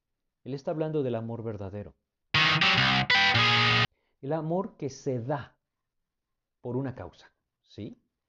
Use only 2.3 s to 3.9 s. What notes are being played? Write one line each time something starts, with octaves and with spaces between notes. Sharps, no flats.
D#3 E3
F#3 G4
C2
B4 G5
A#2 G#4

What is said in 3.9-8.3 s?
el amor que se da por una causa, ¿sí?